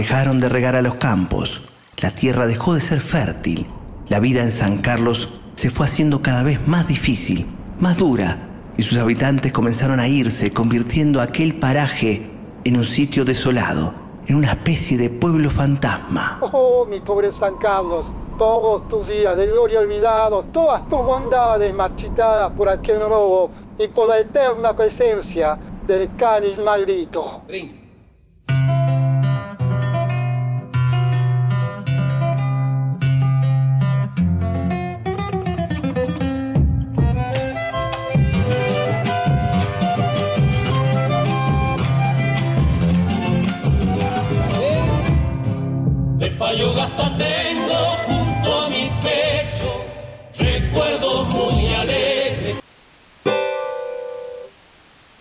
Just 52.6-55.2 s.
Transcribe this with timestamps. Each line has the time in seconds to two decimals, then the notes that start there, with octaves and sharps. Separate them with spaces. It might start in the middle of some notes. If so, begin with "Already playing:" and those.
53.26 G4 B4 C5 D5 G#5 A5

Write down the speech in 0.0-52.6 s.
dejaron de regar a los campos, la tierra dejó de ser fértil, la vida en San Carlos se fue haciendo cada vez más difícil, más dura, y sus habitantes comenzaron a irse, convirtiendo aquel paraje en un sitio desolado, en una especie de pueblo fantasma. Oh, mi pobre San Carlos, todos tus días de gloria olvidados, todas tus bondades marchitadas por aquel robo y por la eterna presencia del cáliz maldito. Payo gasta tengo junto a mi pecho, recuerdo muy alegre,